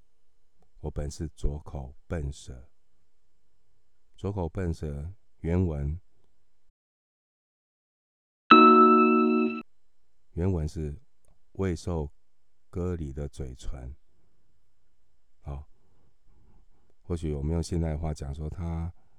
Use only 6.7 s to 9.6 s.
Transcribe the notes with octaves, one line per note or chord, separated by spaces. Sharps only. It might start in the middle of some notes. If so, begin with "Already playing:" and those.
A#3 D#4 F#4 E6